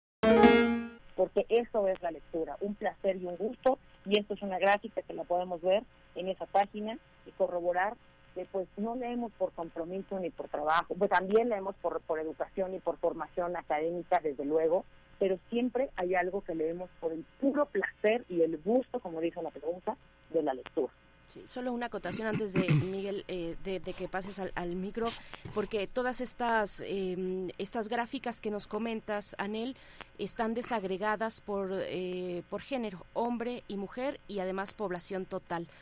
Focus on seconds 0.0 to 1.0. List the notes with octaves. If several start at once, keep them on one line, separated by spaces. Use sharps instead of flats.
A3
A#4
G#4
A#3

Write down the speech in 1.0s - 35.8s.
porque eso es la lectura, un placer y un gusto, y esto es una gráfica que la podemos ver en esa página y corroborar que pues no leemos por compromiso ni por trabajo, pues también leemos por, por educación y por formación académica, desde luego, pero siempre hay algo que leemos por el puro placer y el gusto, como dice la pregunta, de la lectura. Sí, solo una acotación antes de Miguel eh, de, de que pases al, al micro, porque todas estas eh, estas gráficas que nos comentas, Anel, están desagregadas por eh, por género, hombre y mujer y además población total.